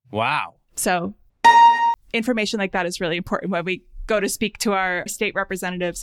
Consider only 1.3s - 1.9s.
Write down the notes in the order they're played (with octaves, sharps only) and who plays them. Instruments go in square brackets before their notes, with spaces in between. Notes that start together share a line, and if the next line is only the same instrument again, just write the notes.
[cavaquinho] A#5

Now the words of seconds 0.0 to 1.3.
Wow. So,